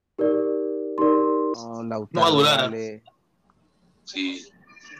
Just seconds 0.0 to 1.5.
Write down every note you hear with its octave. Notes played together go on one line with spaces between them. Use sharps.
D#4 G4 A#4 D5
D#4 G4 A#4 D5 C6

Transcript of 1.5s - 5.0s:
No, Lautaro, No va a durar. dale. Sí.